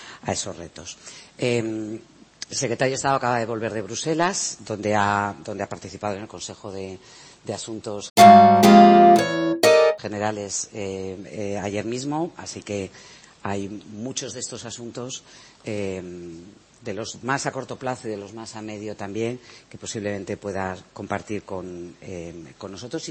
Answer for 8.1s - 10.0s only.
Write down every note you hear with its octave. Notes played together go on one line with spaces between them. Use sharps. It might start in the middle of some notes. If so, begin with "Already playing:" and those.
G#2 G3 F#4 F5 A5
F2 G#3 A#3 F4 G4
E2 C#5
G4 A4 A#4 D5 D#5 G#5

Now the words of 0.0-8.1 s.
a esos retos. Eh, el secretario de Estado acaba de volver de Bruselas, donde ha, donde ha participado en el Consejo de, de Asuntos